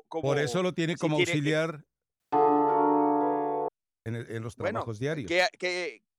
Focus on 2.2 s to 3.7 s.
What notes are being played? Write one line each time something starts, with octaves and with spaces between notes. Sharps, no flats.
D3 F4 G#4
F4 F#4 A#4
B4 C#5